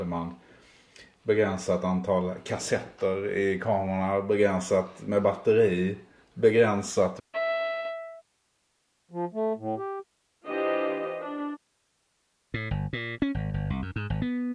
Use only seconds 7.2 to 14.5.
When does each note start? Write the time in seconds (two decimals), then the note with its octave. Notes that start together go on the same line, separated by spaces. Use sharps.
7.35 E5
9.11 F3
9.34 A3
9.57 A2
9.77 G4
10.46 E3 D4 F4 G4 C5 D#5
11.20 D4
12.54 A2
12.71 G1
12.93 A#2
13.22 C#4
13.34 G#1
13.54 G1
13.70 C2
13.82 F#2
13.96 G#2
14.10 G#1
14.22 B3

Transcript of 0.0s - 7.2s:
man begränsat antal kassetter i kamerorna, begränsat med batteri, begränsat